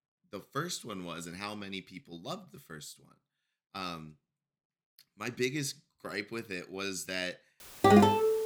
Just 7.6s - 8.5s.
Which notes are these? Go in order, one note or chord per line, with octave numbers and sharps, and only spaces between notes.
G4
G#3
F4
A4